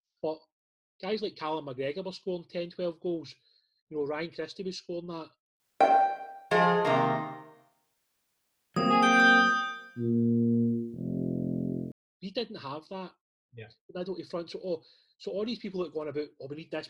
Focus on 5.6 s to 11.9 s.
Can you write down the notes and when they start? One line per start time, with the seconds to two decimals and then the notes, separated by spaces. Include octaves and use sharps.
5.80 G5
6.51 F3 G#3 G#4
6.85 C3 D#3 A#3
8.76 F#3 A#3 C4 D#6
8.90 G#4
9.03 G5 G6
9.20 D#6
9.97 A#2
10.93 F1